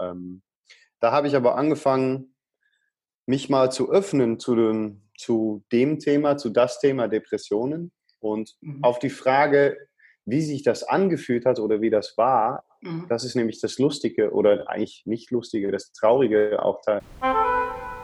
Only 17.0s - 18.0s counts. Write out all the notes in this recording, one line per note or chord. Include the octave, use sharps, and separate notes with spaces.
C4
A4
B4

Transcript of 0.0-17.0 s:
Ähm, da habe ich aber angefangen, mich mal zu öffnen zu dem, zu dem Thema, zu das Thema Depressionen und mhm. auf die Frage, wie sich das angefühlt hat oder wie das war, mhm. das ist nämlich das Lustige oder eigentlich nicht Lustige, das Traurige auch